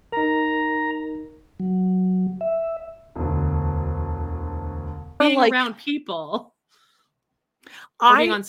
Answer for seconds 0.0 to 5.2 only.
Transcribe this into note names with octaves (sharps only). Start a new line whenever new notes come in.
D#4 A#4 A#5
F#3
E5
E1 D2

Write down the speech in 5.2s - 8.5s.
being like, around people. I